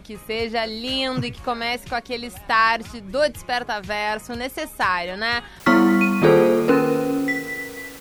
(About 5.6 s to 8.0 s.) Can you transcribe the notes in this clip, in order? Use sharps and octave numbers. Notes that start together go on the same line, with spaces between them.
G3 B3 E4 C#6 F6 B6
D#7
D#3 A#3 F4 G#4 A4 C5
C#4 A#4 B4
B6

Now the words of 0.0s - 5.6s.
Que seja lindo e que comece com aquele start do Desperta Verso necessário, né?